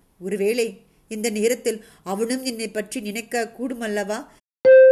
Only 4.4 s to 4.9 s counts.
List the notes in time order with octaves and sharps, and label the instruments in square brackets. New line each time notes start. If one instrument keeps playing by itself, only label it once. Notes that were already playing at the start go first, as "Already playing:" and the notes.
[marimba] C5